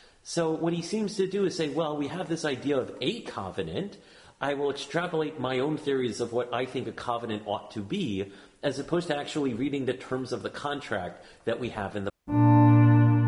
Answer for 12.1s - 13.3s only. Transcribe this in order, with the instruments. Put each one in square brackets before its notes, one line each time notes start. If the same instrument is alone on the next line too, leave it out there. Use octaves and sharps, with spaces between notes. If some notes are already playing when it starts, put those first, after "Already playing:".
[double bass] A#2 D4